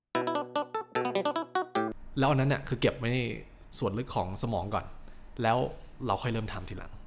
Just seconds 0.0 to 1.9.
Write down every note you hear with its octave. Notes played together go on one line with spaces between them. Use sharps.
B2 E4
E4
D4
D4
A4
B2 A4
B3
G3
D4
E4
F#4
A2 G4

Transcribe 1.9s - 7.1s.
แล้วอันนั้นเนี่ยคือเก็บไว้ในส่วนลึกของสมองก่อนแล้วเราค่อยเริ่มทำทีหลัง